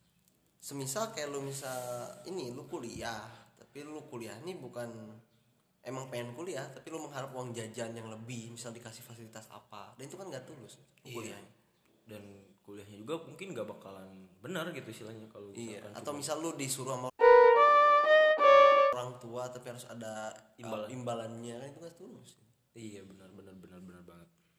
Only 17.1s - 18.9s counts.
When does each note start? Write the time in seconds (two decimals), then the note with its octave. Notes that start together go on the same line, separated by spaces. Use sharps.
17.20 A#4 B4
17.57 D5
18.07 D#5
18.39 C#5 D5